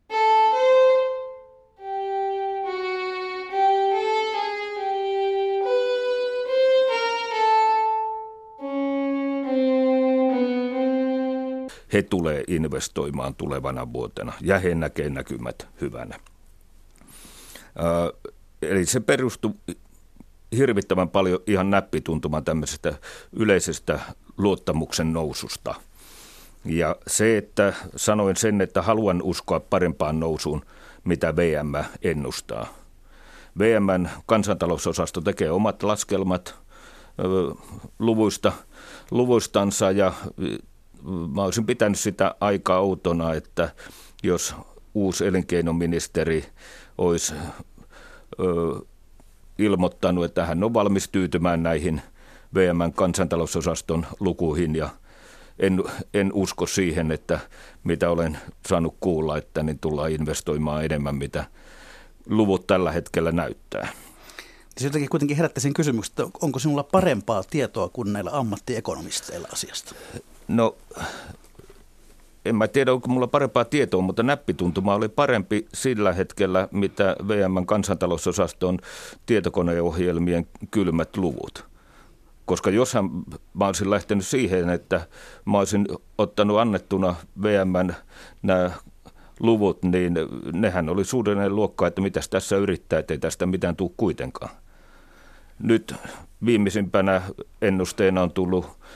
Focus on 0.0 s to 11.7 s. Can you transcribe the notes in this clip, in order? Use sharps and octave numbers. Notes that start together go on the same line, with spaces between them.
A4
C5
G4
F#4
G4
A4
G#4
G4
B4
C5
A#4
A4
C#4
C4
B3
C4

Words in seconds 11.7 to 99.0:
he tulee investoimaan tulevana vuotena ja he näkee näkymät hyvänä. Eli se perustui hirvittävän paljon ihan näppituntumaan tämmöisestä yleisestä luottamuksen noususta. Ja se, että sanoin sen, että haluan uskoa parempaan nousuun, mitä VM ennustaa. VMn kansantalousosasto tekee omat laskelmat luvuista, luvustansa ja mä olisin pitänyt sitä aika outona, että jos uusi elinkeinoministeri olisi ilmoittanut, että hän on valmis tyytymään näihin VMn kansantalousosaston lukuihin ja en, en usko siihen, että mitä olen saanut kuulla, että niin tullaan investoimaan enemmän, mitä luvut tällä hetkellä näyttää. Se jotenkin kuitenkin herätti sen kysymyksen, että onko sinulla parempaa tietoa kuin näillä ammattiekonomisteilla asiasta? No, en mä tiedä, onko mulla parempaa tietoa, mutta näppituntuma oli parempi sillä hetkellä, mitä VMn kansantalousosaston tietokoneohjelmien kylmät luvut. Koska joshan mä olisin lähtenyt siihen, että mä olisin ottanut annettuna VMn nämä luvut, niin nehän oli suunnilleen luokka, että mitäs tässä yrittää, ettei tästä mitään tule kuitenkaan. Nyt viimeisimpänä ennusteena on tullut